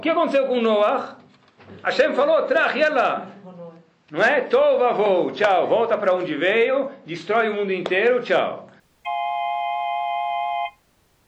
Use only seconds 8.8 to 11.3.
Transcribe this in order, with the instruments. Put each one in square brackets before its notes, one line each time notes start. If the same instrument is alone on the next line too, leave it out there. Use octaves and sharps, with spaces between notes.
[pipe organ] F5 G#5 C6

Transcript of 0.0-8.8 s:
O que aconteceu com Noah? Hashem falou, trach, ela. Não é? Tovavou, tchau, volta para onde veio, destrói o mundo inteiro, tchau.